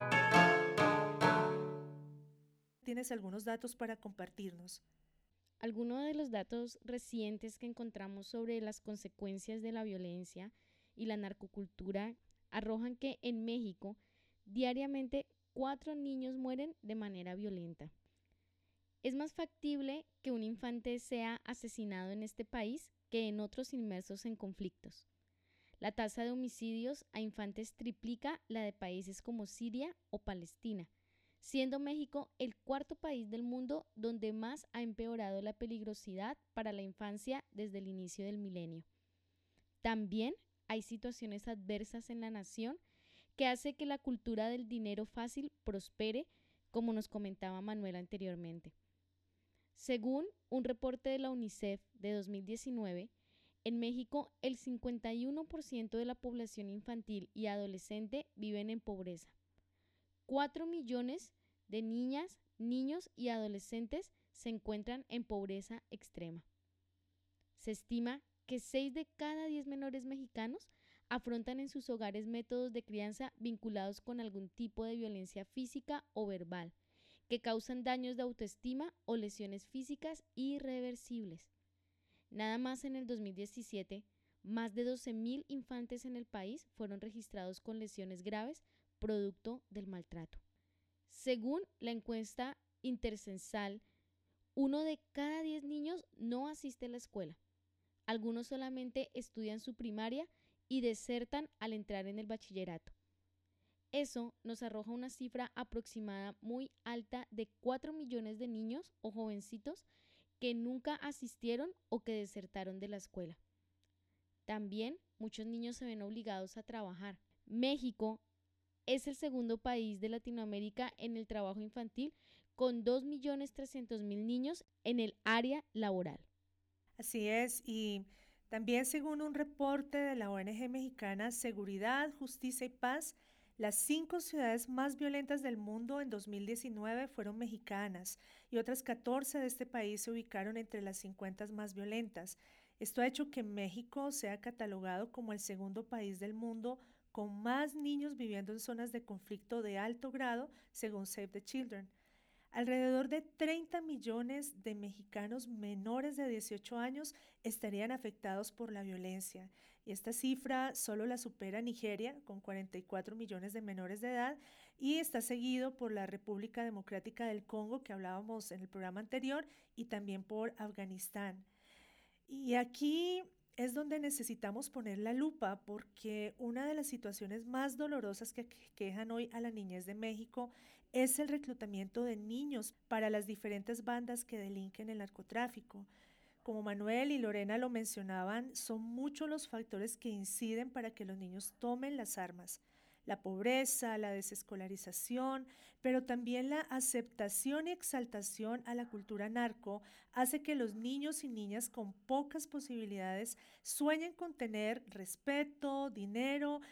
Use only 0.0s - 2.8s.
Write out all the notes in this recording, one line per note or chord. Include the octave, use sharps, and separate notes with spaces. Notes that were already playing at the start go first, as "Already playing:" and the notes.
Already playing: B2 G#3 B4
A4 C#5
D3 F3 A3 A4 C#5
D3 G#3
D3 F#3 A3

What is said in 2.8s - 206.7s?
tienes algunos datos para compartirnos. Algunos de los datos recientes que encontramos sobre las consecuencias de la violencia y la narcocultura arrojan que en México diariamente cuatro niños mueren de manera violenta. Es más factible que un infante sea asesinado en este país que en otros inmersos en conflictos. La tasa de homicidios a infantes triplica la de países como Siria o Palestina, siendo México el cuarto país del mundo donde más ha empeorado la peligrosidad para la infancia desde el inicio del milenio. También hay situaciones adversas en la nación que hace que la cultura del dinero fácil prospere, como nos comentaba Manuel anteriormente. Según un reporte de la UNICEF de 2019, en México el 51% de la población infantil y adolescente viven en pobreza. 4 millones de niñas, niños y adolescentes se encuentran en pobreza extrema. Se estima que 6 de cada 10 menores mexicanos afrontan en sus hogares métodos de crianza vinculados con algún tipo de violencia física o verbal, que causan daños de autoestima o lesiones físicas irreversibles. Nada más en el 2017, más de 12.000 infantes en el país fueron registrados con lesiones graves producto del maltrato. Según la encuesta intercensal, uno de cada 10 niños no asiste a la escuela. Algunos solamente estudian su primaria y desertan al entrar en el bachillerato. Eso nos arroja una cifra aproximada muy alta de 4 millones de niños o jovencitos que nunca asistieron o que desertaron de la escuela. También muchos niños se ven obligados a trabajar. México es el segundo país de Latinoamérica en el trabajo infantil con 2.300.000 niños en el área laboral. Así es, y también según un reporte de la ONG mexicana Seguridad, Justicia y Paz, las cinco ciudades más violentas del mundo en 2019 fueron mexicanas y otras 14 de este país se ubicaron entre las 50 más violentas. Esto ha hecho que México sea catalogado como el segundo país del mundo con más niños viviendo en zonas de conflicto de alto grado, según Save the Children. Alrededor de 30 millones de mexicanos menores de 18 años estarían afectados por la violencia y esta cifra solo la supera Nigeria con 44 millones de menores de edad y está seguido por la República Democrática del Congo que hablábamos en el programa anterior y también por Afganistán. Y aquí es donde necesitamos poner la lupa porque una de las situaciones más dolorosas que quejan hoy a la niñez de México es el reclutamiento de niños para las diferentes bandas que delinquen el narcotráfico. Como Manuel y Lorena lo mencionaban, son muchos los factores que inciden para que los niños tomen las armas la pobreza, la desescolarización, pero también la aceptación y exaltación a la cultura narco hace que los niños y niñas con pocas posibilidades sueñen con tener respeto, dinero